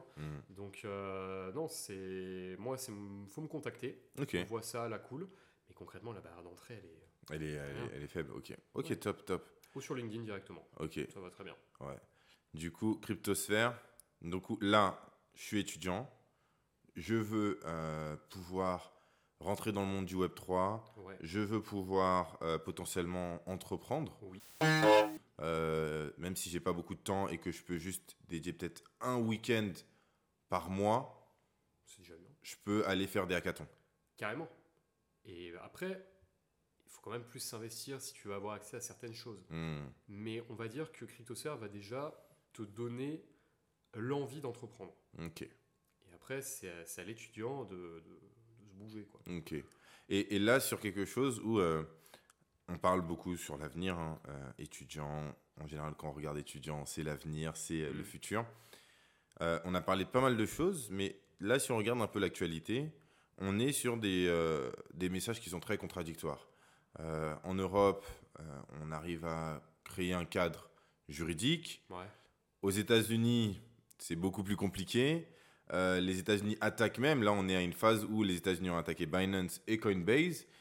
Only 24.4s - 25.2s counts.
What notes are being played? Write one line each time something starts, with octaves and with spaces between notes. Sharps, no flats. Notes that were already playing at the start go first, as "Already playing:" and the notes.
D#3
G#2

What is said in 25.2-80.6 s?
euh, même si j'ai pas beaucoup de temps et que je peux juste dédier peut-être un week-end par mois, je peux aller faire des hackathons. Carrément. Et après, il faut quand même plus s'investir si tu veux avoir accès à certaines choses. Hmm. Mais on va dire que CryptoSphere va déjà te donner l'envie d'entreprendre. Ok après, c'est à, l'étudiant de, se bouger. Quoi. Ok. Et, là, sur quelque chose où euh, on parle beaucoup sur l'avenir, hein, euh, étudiant, en général, quand on regarde étudiant, c'est l'avenir, c'est euh, le mm. futur. on a parlé de pas mal de choses, mais là, si on regarde un peu l'actualité, on est sur des, des messages qui sont très contradictoires. en Europe, on arrive à créer un cadre juridique. Aux États-Unis, c'est beaucoup plus compliqué. Euh, les États-Unis attaquent même. Là, on est à une phase où les États-Unis ont attaqué Binance et Coinbase